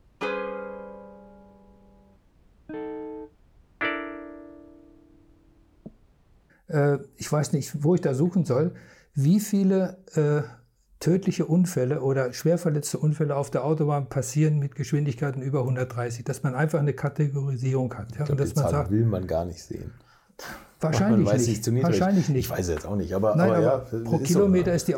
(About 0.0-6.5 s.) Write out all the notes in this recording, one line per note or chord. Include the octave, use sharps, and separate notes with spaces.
G3 C#4 G#4 B4 C5
D#4 A4
D4 E4 A4 A#4 D5